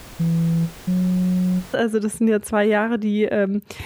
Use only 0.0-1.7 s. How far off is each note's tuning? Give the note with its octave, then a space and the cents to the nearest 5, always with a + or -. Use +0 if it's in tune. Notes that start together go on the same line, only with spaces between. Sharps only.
E3 +15
F#3 -25